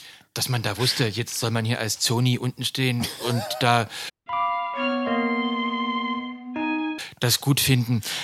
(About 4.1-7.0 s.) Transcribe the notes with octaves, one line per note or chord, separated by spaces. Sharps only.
F5 B5 D6
B3 C#5 F6
A#3 D#5 C6
D#4 G#5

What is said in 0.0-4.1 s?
Dass man da wusste, jetzt soll man hier als Sony unten stehen und da